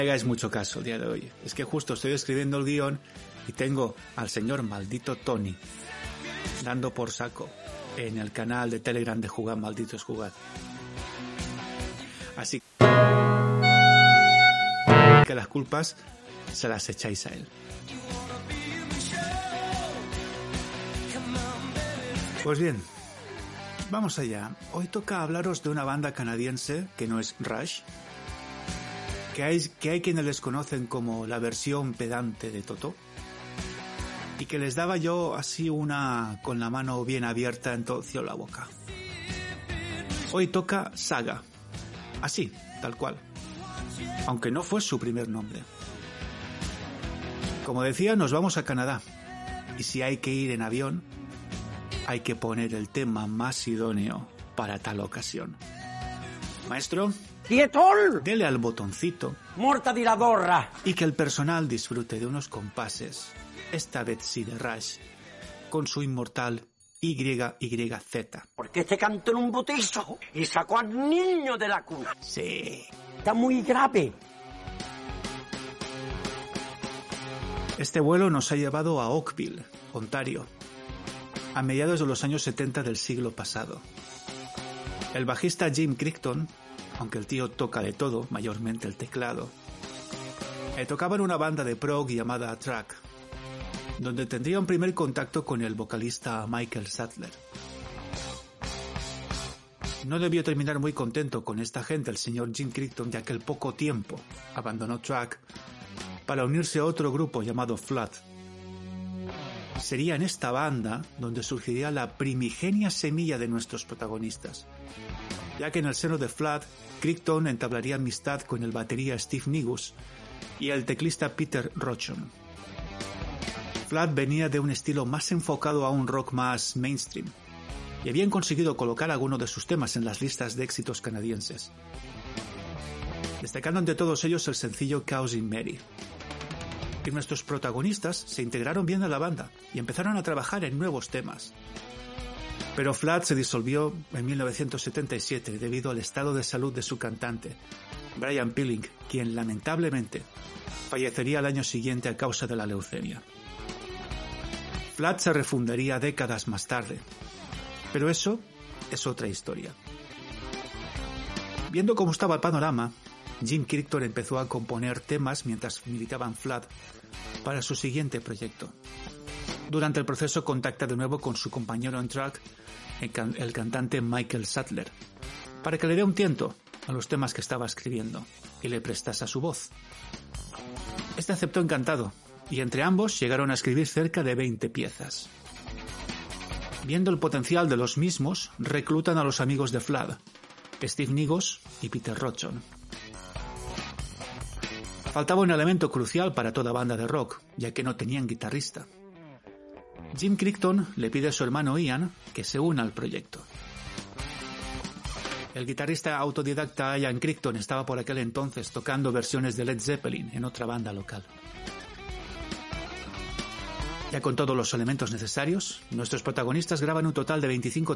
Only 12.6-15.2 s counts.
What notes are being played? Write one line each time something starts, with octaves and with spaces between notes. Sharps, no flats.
B2 G#3
F#5 F#6
B1 A#2 D3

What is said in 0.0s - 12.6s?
hagáis mucho caso el día de hoy. Es que justo estoy escribiendo el guion y tengo al señor maldito Tony dando por saco en el canal de Telegram de Jugar Malditos Jugar. Así